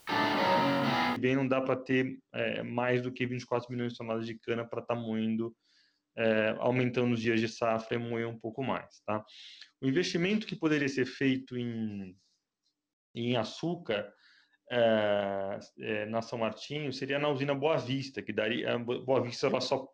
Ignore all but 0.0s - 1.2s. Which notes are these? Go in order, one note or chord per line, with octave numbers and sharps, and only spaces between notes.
G#3 A3 D4 E4 G4 A4
F#3 G3 D#4 A#4 B4 C#5
C#3 A#3
B3 E4 G4 G#4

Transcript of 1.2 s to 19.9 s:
vem não dá para ter mais do que 24 milhões de toneladas de cana para estar tá moendo é, aumentando os dias de safra e moer um pouco mais. Tá? O investimento que poderia ser feito em, em açúcar é, na São Martinho seria na usina Boa Vista, que daria. Boa Vista ela só,